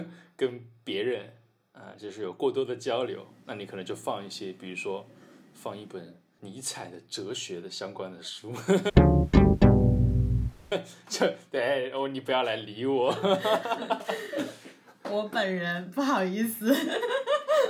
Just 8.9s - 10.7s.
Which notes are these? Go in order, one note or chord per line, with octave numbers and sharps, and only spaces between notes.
D2 C#3 F3
G#1 D2 C3 G3
A#1 G2 B2 G3